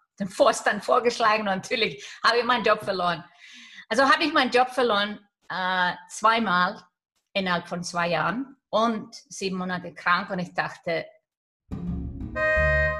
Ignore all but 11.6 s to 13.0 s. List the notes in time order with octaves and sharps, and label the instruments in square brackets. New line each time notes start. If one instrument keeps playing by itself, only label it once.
[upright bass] C#3 F3
D#1 C#2
A#1 D#4
[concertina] C5 D#5
[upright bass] D2